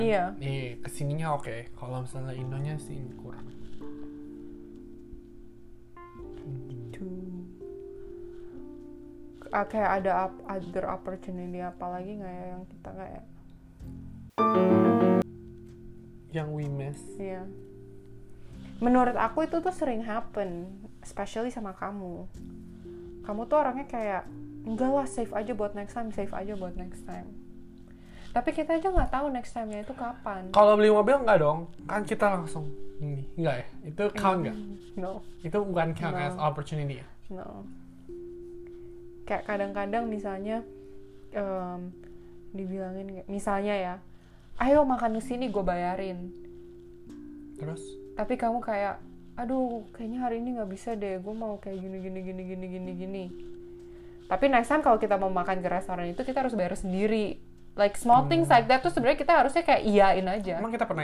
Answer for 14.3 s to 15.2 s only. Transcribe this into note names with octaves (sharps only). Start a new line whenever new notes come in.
A3 D6
F#3
A2
A#3
F#3